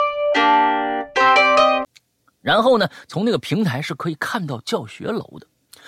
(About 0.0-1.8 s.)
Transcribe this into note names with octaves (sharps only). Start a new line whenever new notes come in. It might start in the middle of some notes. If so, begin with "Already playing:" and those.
Already playing: D5
A#3 D4 G4
C4 G4 C5
D5
D#5